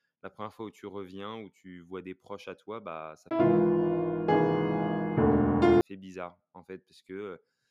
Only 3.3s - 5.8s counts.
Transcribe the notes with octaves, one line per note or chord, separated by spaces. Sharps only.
E4
G#1 G#2 E3 F4
G#1 G#2 E3 G#4
E1 D2 D3
F4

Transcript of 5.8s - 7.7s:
fait bizarre, en fait, parce que,